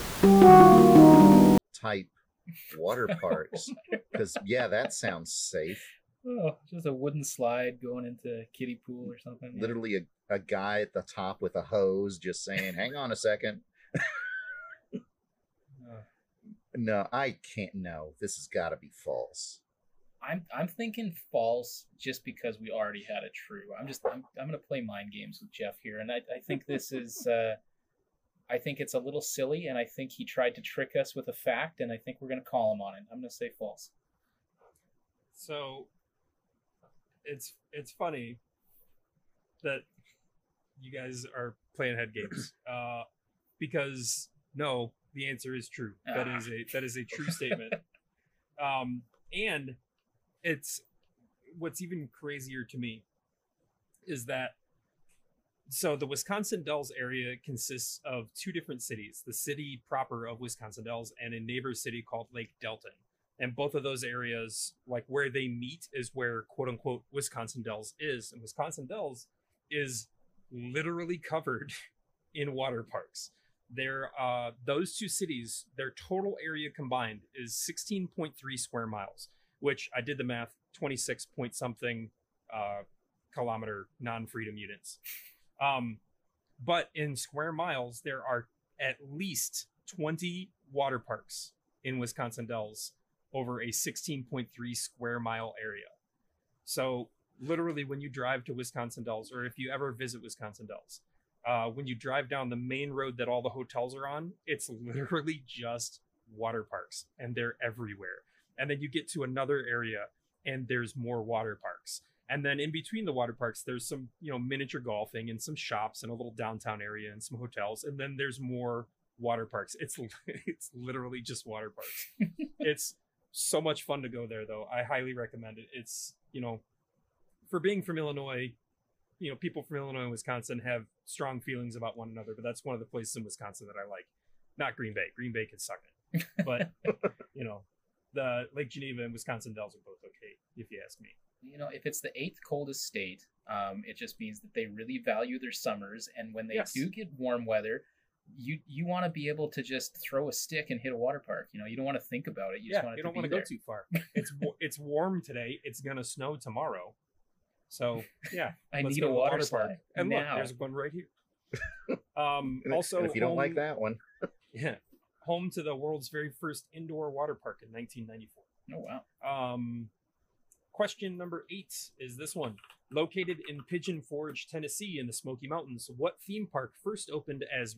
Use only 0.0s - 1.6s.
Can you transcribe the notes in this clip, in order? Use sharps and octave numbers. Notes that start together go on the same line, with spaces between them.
G3 G4
F#4
D#3
F4
A#3
F4
D#3 D#4
D4
G3
B3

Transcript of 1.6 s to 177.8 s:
type water parks, because yeah, that sounds safe. Oh, just a wooden slide going into kiddie pool or something. literally a, a guy at the top with a hose just saying, hang on a second. Oh. No, I can't. No, this has got to be false. I'm I'm thinking false just because we already had a true. I'm just I'm I'm gonna play mind games with Jeff here, and I, I think this is uh, I think it's a little silly, and I think he tried to trick us with a fact, and I think we're gonna call him on it. I'm gonna say false. So it's it's funny that you guys are playing head games. Uh because no, the answer is true. That Ah. is a that is a true statement. Um and it's what's even crazier to me is that so the Wisconsin Dells area consists of two different cities, the city proper of Wisconsin Dells and a neighbor city called Lake Delton and both of those areas like where they meet is where quote unquote wisconsin dells is. And wisconsin dells is literally covered in water parks. There uh those two cities their total area combined is 16.3 square miles which i did the math 26 point something uh kilometer non-freedom units. Um but in square miles there are at least 20 water parks in wisconsin dells over a 16.3 square mile area. So literally when you drive to Wisconsin Dells, or if you ever visit Wisconsin Dells, uh, when you drive down the main road that all the hotels are on, it's literally just water parks and they're everywhere. And then you get to another area and there's more water parks. And then in between the water parks, there's some, you know, miniature golfing and some shops and a little downtown area and some hotels. And then there's more water parks. It's it's literally just water parks. it's so much fun to go there though. I highly recommend it. It's, you know, for being from Illinois, you know, people from Illinois and Wisconsin have strong feelings about one another, but that's one of the places in Wisconsin that I like. Not Green Bay. Green Bay can suck it. But, you know, the Lake Geneva and Wisconsin Dells are both okay, if you ask me. You know, if it's the eighth coldest state, um, it just means that they really value their summers, and when they Yes. do get warm weather, you you want to be able to just throw a stick and hit a water park. You know, you don't want to think about it. You just yeah, want you don't be want to go too far. It's it's warm today. It's gonna snow tomorrow. So yeah, I let's need go a to the water, park. And look, now. there's one right here. um, And also, and if you don't like that one, yeah, home to the world's very first indoor water park in 1994. oh wow. Um, question number eight is this one. Located in Pigeon Forge, Tennessee, in the Smoky Mountains, what theme park first opened as